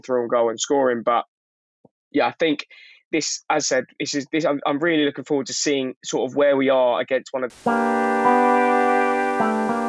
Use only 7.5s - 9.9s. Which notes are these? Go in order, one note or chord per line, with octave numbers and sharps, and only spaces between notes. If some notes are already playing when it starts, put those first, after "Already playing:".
A#3 D4 G4 B4
B3
A3
A#3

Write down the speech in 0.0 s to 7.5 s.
through and goal and scoring. But yeah, I think this, as I said, this is this. I'm, I'm really looking forward to seeing sort of where we are against one of